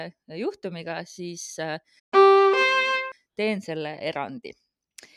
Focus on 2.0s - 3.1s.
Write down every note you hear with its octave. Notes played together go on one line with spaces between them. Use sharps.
G4
C5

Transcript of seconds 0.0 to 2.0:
juhtumiga, siis äh,